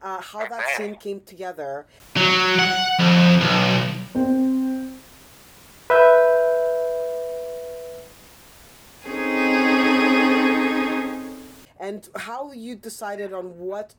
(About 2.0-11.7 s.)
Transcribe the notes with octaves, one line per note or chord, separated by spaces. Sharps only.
F#3
F#5
F2
B1
C4 C5
B4 E5 G6
C4 C#4 D#4 G#4 A4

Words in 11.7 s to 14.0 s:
and how you decided on what